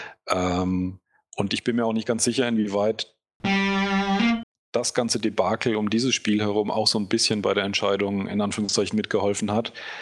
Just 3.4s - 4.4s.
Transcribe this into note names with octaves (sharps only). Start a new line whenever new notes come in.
G3
A#3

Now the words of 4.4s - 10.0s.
das ganze Debakel um dieses Spiel herum auch so ein bisschen bei der Entscheidung in Anführungszeichen mitgeholfen hat,